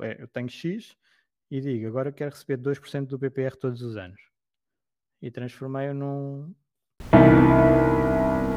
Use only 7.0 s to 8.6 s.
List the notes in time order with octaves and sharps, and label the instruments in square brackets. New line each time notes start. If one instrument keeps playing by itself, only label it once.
[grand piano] C2 E3 [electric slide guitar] B3 D4 D#4